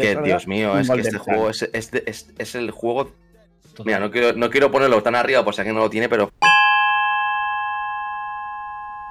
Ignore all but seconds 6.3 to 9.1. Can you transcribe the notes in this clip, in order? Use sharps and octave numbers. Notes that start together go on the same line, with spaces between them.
G#5 C6 G#6 E7 G7